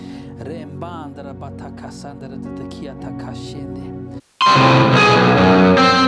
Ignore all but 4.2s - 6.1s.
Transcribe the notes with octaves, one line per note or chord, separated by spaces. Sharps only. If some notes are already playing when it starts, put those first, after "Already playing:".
G3 C6
A2 C3
B1 G#4
B1
F#2
C4